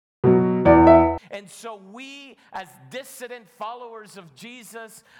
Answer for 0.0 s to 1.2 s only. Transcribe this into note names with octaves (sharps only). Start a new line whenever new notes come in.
B2 F#3
E2 D5
E5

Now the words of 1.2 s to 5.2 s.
And so we, as dissident followers of Jesus,